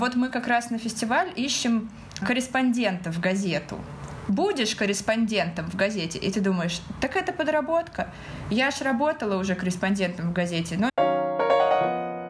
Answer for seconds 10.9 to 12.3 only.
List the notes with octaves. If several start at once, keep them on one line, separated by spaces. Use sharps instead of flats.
D#3 F#3 C#4 C#5 F5
A#4 C#5
C#5 F5
D#5 F#5
D#5 F#5
F3 B3